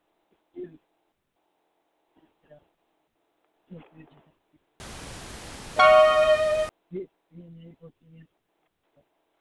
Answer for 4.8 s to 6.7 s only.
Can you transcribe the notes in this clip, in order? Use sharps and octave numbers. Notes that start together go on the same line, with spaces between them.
D#5 F#5 C#6 F6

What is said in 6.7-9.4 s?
Be- Being able to answer